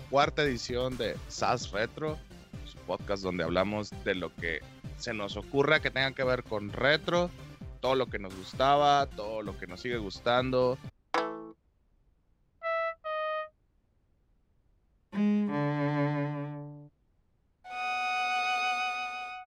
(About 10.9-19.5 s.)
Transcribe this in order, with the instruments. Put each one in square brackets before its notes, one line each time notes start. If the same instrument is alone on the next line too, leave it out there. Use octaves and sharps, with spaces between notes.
[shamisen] E3 A3
[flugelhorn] E5
D#5
[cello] G#3
D3
[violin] F#5 D#6